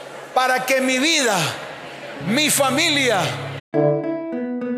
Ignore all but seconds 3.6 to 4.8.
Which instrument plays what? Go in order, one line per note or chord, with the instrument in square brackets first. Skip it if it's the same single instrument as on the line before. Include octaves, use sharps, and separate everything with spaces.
[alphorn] D3 [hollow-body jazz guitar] E4
[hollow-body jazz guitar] E4
B3
B3